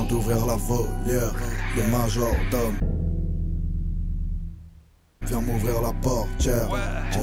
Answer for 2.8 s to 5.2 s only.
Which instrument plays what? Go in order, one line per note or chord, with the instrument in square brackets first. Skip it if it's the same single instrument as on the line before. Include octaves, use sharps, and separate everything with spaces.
[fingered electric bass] D1 E2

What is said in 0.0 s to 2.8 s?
d'ouvrir la volière. Le majordome